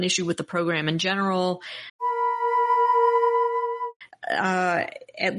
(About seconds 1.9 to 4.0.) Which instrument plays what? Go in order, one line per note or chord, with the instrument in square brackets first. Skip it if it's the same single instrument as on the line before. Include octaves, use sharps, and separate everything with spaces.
[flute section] A#4 B5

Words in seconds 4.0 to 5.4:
Uh, at